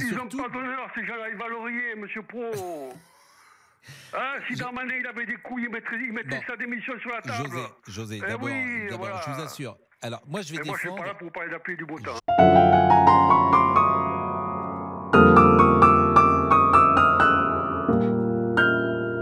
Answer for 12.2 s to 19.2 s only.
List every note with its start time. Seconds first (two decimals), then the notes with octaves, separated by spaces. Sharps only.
12.28 F5
12.38 F#2 D3 F3 E5 F#5
12.55 F5 G5
12.72 F#5 G#5
12.90 G#5 A#5
13.07 A#5 C6
13.29 B5 C#6
13.53 C6 D6
13.76 C#6 D#6
15.13 F2 D3 G3 A#3 D#6 F6
15.36 D6 E6
15.59 C#6 D#6
15.82 D6 E6
16.16 D6 E6
16.51 C#6 D#6
16.73 D6 E6
16.97 D#6 F6
17.20 E6 F#6
17.88 A#2 G3 A#3
18.57 F6 G6